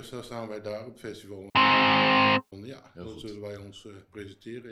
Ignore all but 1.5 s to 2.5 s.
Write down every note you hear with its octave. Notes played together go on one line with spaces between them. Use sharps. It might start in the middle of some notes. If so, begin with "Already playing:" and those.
G#2 C4